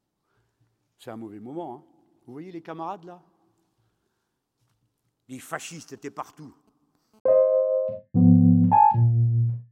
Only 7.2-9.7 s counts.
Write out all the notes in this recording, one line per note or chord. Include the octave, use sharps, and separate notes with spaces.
C5 D#5
G#2 F3 B3
G#5 A5
A#2